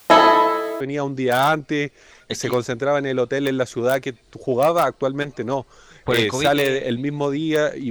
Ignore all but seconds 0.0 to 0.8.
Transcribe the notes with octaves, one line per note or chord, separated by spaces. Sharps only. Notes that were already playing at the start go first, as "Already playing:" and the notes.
E4 A4 D#5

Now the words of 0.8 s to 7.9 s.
venía un día antes, se concentraba en el hotel en la ciudad que jugaba, actualmente no. Eh, sale el mismo día y